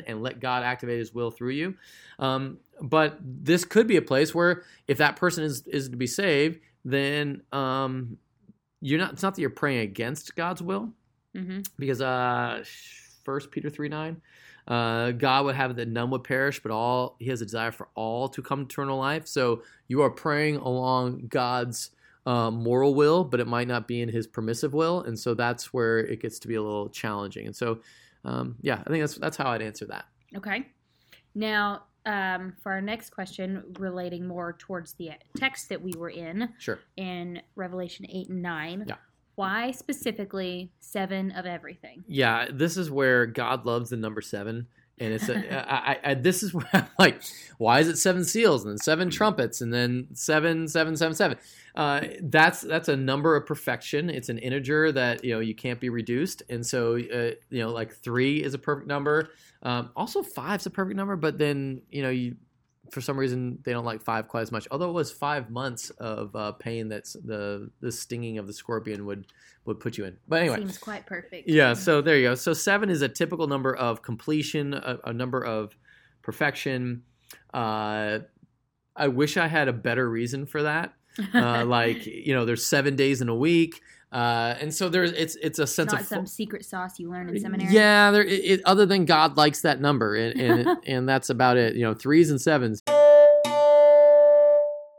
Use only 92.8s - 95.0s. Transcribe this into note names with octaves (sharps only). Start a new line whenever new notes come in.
D4
D4